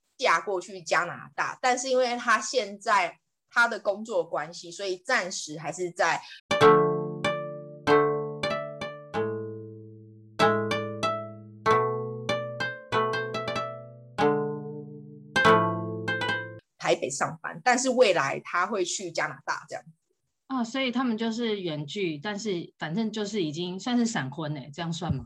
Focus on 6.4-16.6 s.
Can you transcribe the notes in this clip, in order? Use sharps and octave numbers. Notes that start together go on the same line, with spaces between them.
D5
D3 F3 A3 E5
D5
D3 A3 C5
D5
E5
D5
A2 G#3
A2 G#3 E5
D5
E5
B2 A3
D5
C5
B2 A3 B4
C5
E5
D5
E5
D3 G#3
C5
A2 F3 A3 B4
C5
B4
C5